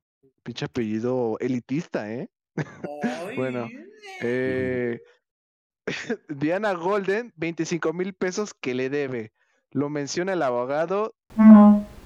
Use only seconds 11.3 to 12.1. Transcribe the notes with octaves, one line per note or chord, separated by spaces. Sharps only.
A3
G#3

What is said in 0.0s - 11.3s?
pinche apellido elitista, ¿eh? Bueno, Eh, Diana Golden, 25 mil pesos que le debe. Lo menciona el abogado